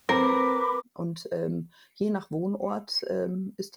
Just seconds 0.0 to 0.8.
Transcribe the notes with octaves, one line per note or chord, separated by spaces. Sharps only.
C4 A#4 B4 B5 D6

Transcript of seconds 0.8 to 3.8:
Und ähm, je nach Wohnort ähm, ist